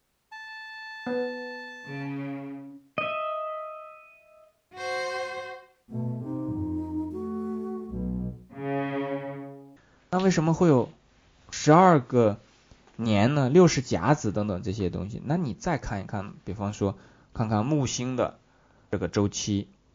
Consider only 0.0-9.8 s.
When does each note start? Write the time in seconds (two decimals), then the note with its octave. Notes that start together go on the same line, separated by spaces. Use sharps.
0.32 A5
1.07 B3
1.86 C#3
2.98 D#5 E5
4.74 F#4 C5
5.90 B2 A3
6.24 C3 D#4
6.53 F2
7.12 A3 F#4
7.90 B1 B2
8.54 C#3